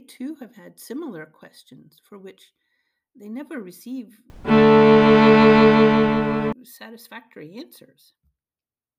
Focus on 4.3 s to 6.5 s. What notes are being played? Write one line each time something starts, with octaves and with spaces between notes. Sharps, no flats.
D3 A3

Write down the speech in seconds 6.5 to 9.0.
satisfactory answers.